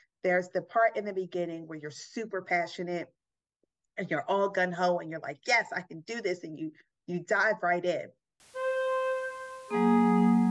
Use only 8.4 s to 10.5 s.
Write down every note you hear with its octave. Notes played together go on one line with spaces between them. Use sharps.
C5
F#3 A#3 G#4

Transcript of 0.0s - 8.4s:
there's the part in the beginning where you're super passionate and you're all gun ho and you're like, yes, I can do this. And you you dive right in.